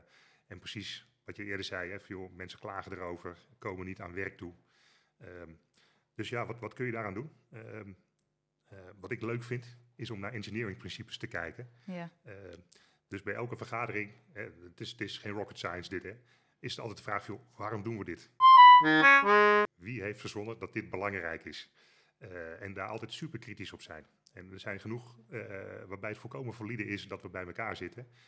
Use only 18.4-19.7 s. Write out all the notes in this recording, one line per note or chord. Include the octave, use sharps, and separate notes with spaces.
C6
B5
D#3
C#4
G#3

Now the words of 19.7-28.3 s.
Wie heeft verzonnen dat dit belangrijk is? Uh, en daar altijd super kritisch op zijn. En er zijn genoeg waarbij het volkomen valide is dat we bij elkaar zitten.